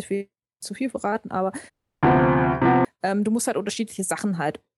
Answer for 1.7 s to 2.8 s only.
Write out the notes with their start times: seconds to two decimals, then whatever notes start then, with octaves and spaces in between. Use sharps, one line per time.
2.03 D2 C3 F3 B3
2.62 C3 F3 B3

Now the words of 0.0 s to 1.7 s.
Ich will zu viel verraten, aber